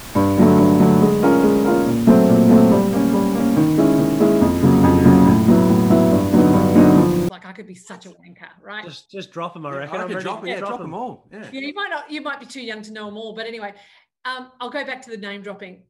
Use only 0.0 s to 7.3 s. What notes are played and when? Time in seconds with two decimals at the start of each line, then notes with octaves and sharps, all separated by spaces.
0.15 G2
0.37 D3 F#3 A3
0.58 G2
0.79 D3 F#3 A3
1.01 G#3
1.23 C#4 F4 A#4
1.43 G#3
1.65 C#4 F4 A#4
1.85 A#2
2.07 F#3 A3 C4
2.28 A#2
2.50 F#3 A3 C4
2.71 G3
2.93 A#3 C#4
3.14 G3
3.35 A#3 C#4
3.56 D#3
3.78 G#3 C#4 E4
3.98 D#3
4.20 G#3 C#4 E4
4.41 F2
4.62 C#3 F#3 A#3
4.84 F2
5.05 C#3 F#3 A#3
5.26 A2
5.48 F#3 B3 E4
5.69 A2
5.90 F#3 B3 E4
6.11 G2
6.32 D3 F#3 B3 D#4
6.54 G2
6.75 D3 F#3 B3 D#4
6.96 F3